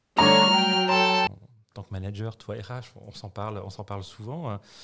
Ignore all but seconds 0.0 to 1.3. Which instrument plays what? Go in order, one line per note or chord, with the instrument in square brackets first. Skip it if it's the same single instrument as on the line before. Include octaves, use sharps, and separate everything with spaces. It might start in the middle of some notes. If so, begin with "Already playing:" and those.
[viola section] D3 C#5 [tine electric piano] G3 A3 [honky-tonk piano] A#5 [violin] F6
[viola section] F#3 G5
[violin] A4 A5 [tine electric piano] C#5 A#5 C6